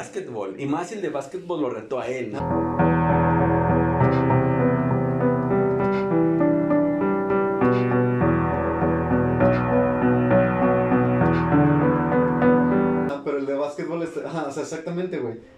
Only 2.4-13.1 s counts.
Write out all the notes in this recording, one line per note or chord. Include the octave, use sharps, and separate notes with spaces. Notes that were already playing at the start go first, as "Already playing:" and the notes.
Already playing: E1
E2
E2
E1
E1
E2
C3
C3
B3
C3
B3
G3
G3
E3
D4
D4
G3
G3
B2
B2
E2
E1
E2
B2
B1
B3
B2
B1
B2
B2
E2
D3
B3
B3
B3
G3